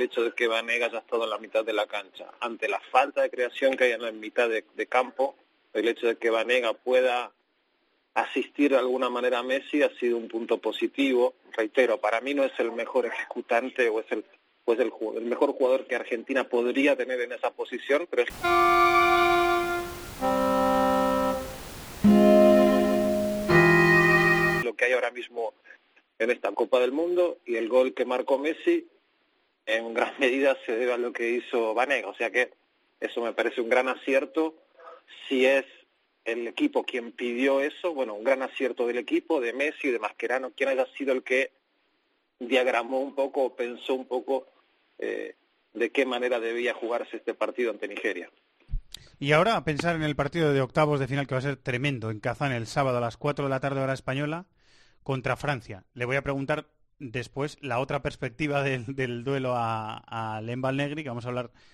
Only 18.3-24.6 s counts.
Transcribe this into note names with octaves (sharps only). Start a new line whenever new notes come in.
F4 F#5 D6
G3 C4
G#3 C4 F4
E3 F4 G4 D#5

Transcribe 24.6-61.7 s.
lo que hay ahora mismo en esta Copa del Mundo y el gol que marcó Messi en gran medida se debe a lo que hizo Vanega. O sea que eso me parece un gran acierto. Si es el equipo quien pidió eso, bueno, un gran acierto del equipo, de Messi, de Mascherano, quien haya sido el que diagramó un poco, pensó un poco eh, de qué manera debía jugarse este partido ante Nigeria. Y ahora a pensar en el partido de octavos de final que va a ser tremendo en Kazán el sábado a las 4 de la tarde hora española contra Francia. Le voy a preguntar después la otra perspectiva del, del duelo a, a Lembal Negri, que vamos a hablar